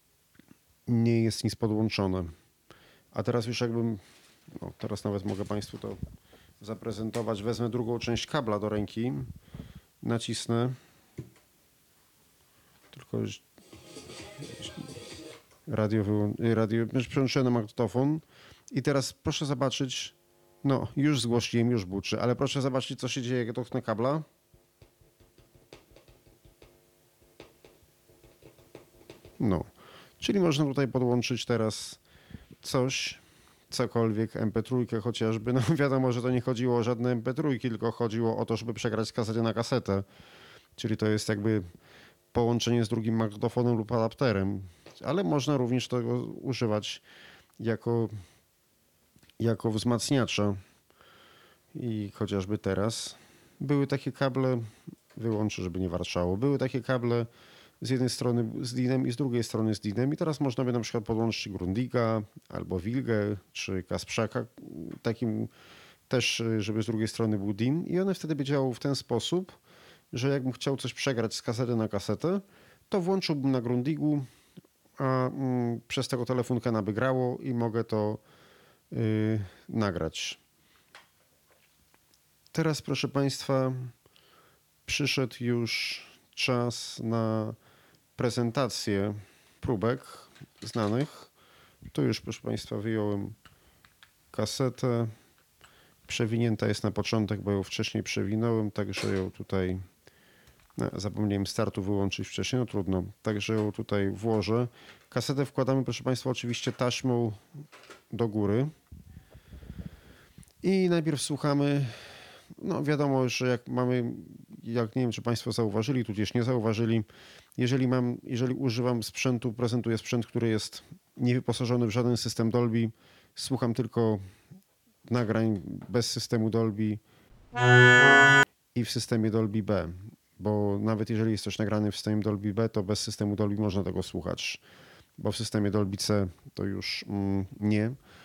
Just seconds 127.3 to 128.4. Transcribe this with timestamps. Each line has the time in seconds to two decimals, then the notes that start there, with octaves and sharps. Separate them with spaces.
127.55 B2 B3
127.95 C#3